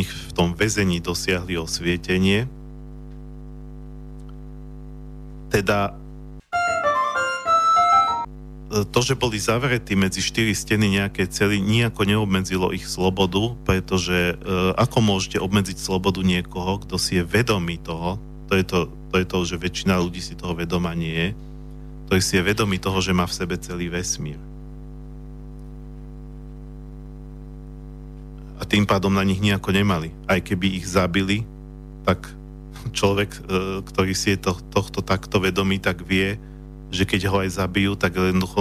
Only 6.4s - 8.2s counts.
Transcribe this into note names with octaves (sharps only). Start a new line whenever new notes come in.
F5 F6
E5
D5 D6
C6
D6
C5 F6
E5 E6
F5
G5
A#5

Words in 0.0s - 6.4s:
nich v tom väzení dosiahli osvietenie. Teda